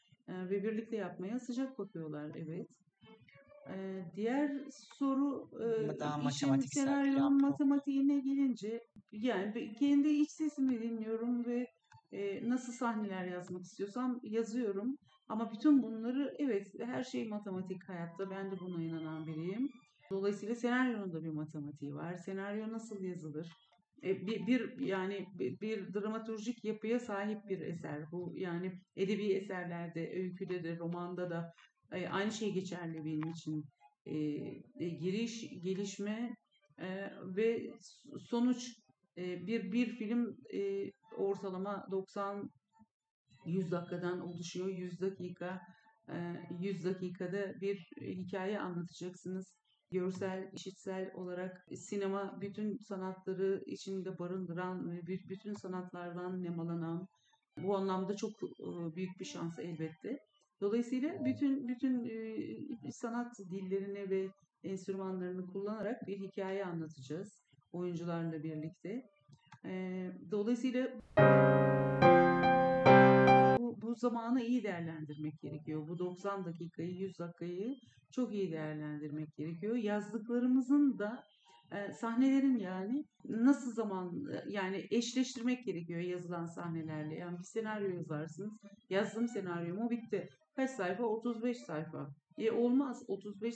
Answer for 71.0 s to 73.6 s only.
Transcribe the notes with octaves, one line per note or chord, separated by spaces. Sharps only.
C#3 G3 C4 D#5
F3 C4 G5
G5
C3 G3 C4 G5
G5